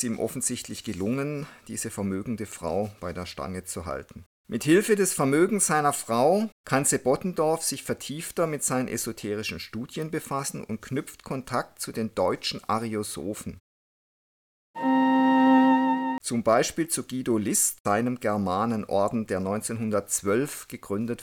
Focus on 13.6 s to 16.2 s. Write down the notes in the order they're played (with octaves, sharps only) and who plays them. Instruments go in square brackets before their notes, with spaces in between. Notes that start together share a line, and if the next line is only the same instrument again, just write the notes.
[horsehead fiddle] C4 A#5